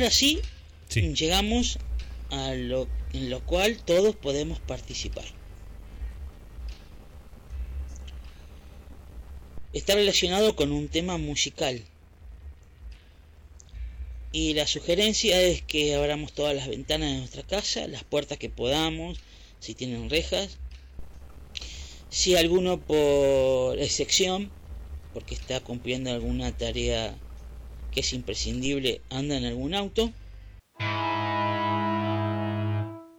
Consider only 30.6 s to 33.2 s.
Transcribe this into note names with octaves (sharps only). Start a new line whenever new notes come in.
G#2 E4 B5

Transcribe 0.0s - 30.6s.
ahora sí, Sí. llegamos a lo en lo cual todos podemos participar. Está relacionado con un tema musical. Y la sugerencia es que abramos todas las ventanas de nuestra casa, las puertas que podamos, si tienen rejas. Si alguno por excepción, porque está cumpliendo alguna tarea que es imprescindible, anda en algún auto,